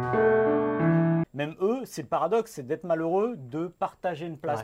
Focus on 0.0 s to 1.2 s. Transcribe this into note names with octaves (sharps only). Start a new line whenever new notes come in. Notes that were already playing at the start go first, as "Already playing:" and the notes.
Already playing: B2
A3
D4
E3